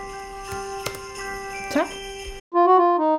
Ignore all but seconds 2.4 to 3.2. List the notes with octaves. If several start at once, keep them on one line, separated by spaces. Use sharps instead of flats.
F4
F#4
F4
D#4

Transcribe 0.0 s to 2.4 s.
Tak.